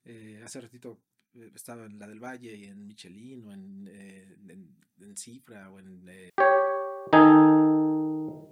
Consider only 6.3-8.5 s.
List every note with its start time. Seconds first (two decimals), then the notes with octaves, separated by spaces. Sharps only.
6.38 G4 C#5
7.13 D#3 D#4 A4 G#5